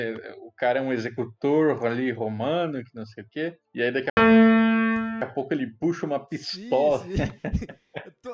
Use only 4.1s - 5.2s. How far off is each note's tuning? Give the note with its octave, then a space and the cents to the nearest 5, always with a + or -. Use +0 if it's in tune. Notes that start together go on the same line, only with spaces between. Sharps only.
A3 +30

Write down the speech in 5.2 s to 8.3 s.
a pouco ele puxa uma pistola. Sim, sim.